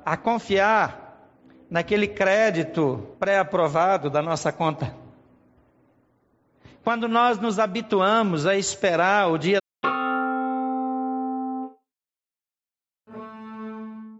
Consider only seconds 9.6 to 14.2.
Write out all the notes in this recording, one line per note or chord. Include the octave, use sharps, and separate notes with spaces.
C4 A4 C#6 D#6 F6
A3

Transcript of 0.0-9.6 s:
a confiar naquele crédito pré-aprovado da nossa conta. Quando nós nos habituamos a esperar o dia